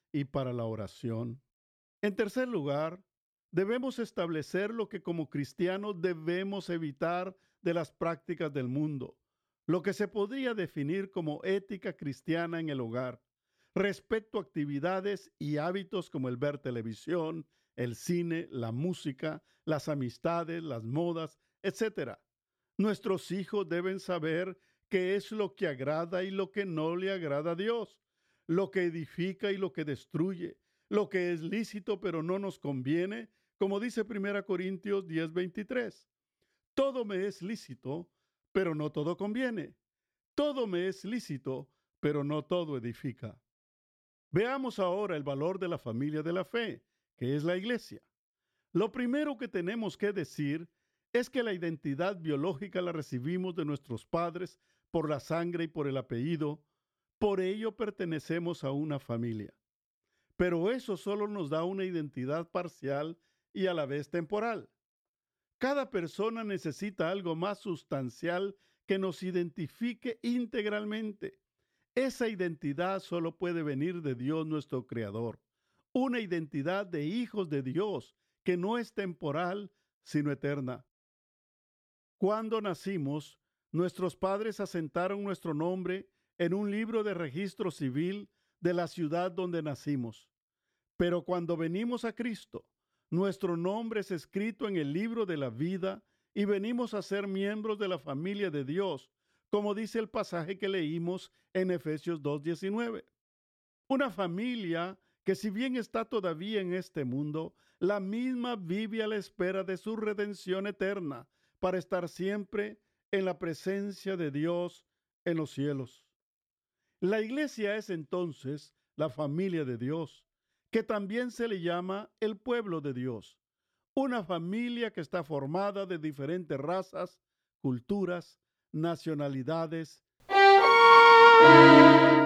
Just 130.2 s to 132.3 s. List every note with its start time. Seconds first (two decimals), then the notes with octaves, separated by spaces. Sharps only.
130.32 G4
130.63 A#4 C#6
131.43 C#3 D#4 E4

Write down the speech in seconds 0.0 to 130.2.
y para la oración. En tercer lugar, debemos establecer lo que como cristianos debemos evitar de las prácticas del mundo, lo que se podría definir como ética cristiana en el hogar, respecto a actividades y hábitos como el ver televisión, el cine, la música, las amistades, las modas, etc. Nuestros hijos deben saber qué es lo que agrada y lo que no le agrada a Dios, lo que edifica y lo que destruye, lo que es lícito pero no nos conviene, como dice 1 Corintios 10:23. Todo me es lícito, pero no todo conviene. Todo me es lícito, pero no todo edifica. Veamos ahora el valor de la familia de la fe, que es la iglesia. Lo primero que tenemos que decir es que la identidad biológica la recibimos de nuestros padres por la sangre y por el apellido, por ello pertenecemos a una familia. Pero eso solo nos da una identidad parcial y a la vez temporal. Cada persona necesita algo más sustancial que nos identifique integralmente. Esa identidad solo puede venir de Dios nuestro Creador, una identidad de hijos de Dios que no es temporal, sino eterna. Cuando nacimos, Nuestros padres asentaron nuestro nombre en un libro de registro civil de la ciudad donde nacimos. Pero cuando venimos a Cristo, nuestro nombre es escrito en el libro de la vida y venimos a ser miembros de la familia de Dios, como dice el pasaje que leímos en Efesios 2.19. Una familia que si bien está todavía en este mundo, la misma vive a la espera de su redención eterna, para estar siempre en la presencia de Dios en los cielos. La iglesia es entonces la familia de Dios, que también se le llama el pueblo de Dios, una familia que está formada de diferentes razas, culturas, nacionalidades